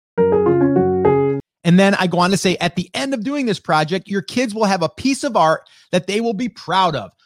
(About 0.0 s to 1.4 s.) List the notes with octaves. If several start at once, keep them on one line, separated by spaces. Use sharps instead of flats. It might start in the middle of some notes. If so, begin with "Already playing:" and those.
F#2 A#4
G#4
C#3 F4
C#4
F#2 F#4
C#3 G#4